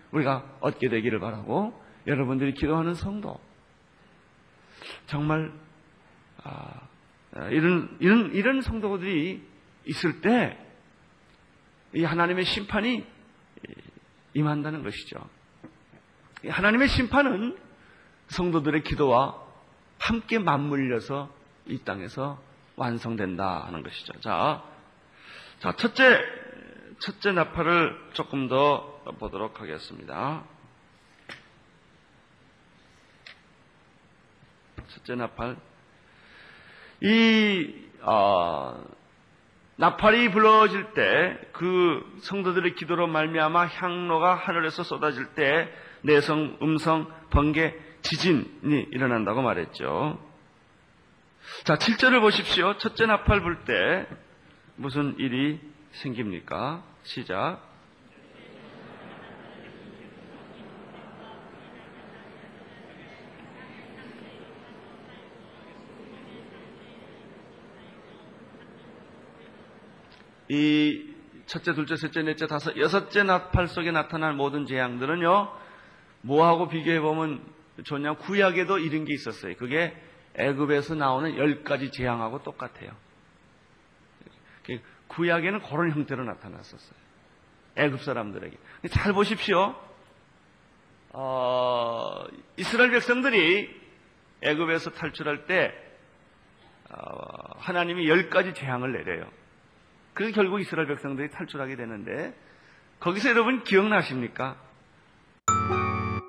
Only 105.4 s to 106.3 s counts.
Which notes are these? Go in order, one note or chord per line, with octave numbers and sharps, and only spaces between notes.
F#2 A2 D6 E6
F#4 G5 D#6